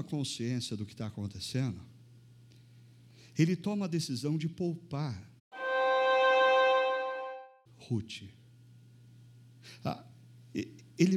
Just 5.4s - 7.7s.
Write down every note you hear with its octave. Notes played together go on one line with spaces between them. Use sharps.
C5 G5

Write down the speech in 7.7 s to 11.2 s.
Ruth. Ah, ele